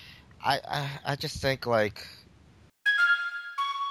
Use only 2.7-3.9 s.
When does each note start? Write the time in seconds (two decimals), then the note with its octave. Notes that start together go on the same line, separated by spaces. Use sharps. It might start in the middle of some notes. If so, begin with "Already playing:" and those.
2.86 G#6
2.98 F6
3.58 C#6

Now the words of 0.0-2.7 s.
I I, I just think like